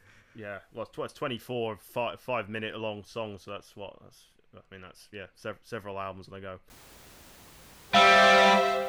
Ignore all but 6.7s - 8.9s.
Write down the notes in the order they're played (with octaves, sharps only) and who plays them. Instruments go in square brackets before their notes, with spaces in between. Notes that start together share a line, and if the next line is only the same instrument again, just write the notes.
[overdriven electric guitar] G3 [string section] G4 C5 E5 [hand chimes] F5 E6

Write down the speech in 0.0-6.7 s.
Yeah, well, it's 24 five, five minute long songs, so that's what that's. I mean, that's yeah, sev- several albums on the go.